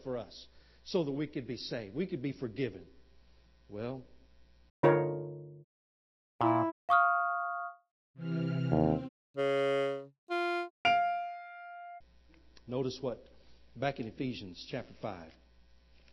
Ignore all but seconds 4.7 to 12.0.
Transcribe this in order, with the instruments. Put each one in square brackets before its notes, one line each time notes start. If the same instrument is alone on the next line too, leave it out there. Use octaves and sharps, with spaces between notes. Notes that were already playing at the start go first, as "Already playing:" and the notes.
[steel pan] D3 D#4 F4 A#4 C#5
[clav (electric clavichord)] A#2 [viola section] E4
[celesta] F5 C#6 D#6 F6
[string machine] C3 E3 F6
[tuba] D#2 [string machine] C4
[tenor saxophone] C#3
F4
[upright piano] F5 D7 F7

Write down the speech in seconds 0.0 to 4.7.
for us so that we could be saved. We could be forgiven. Well,